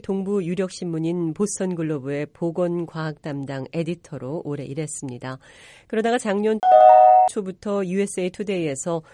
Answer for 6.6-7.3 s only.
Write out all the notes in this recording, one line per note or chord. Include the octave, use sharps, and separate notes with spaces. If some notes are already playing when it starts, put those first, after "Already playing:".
F#5
D#5
F#5
A#5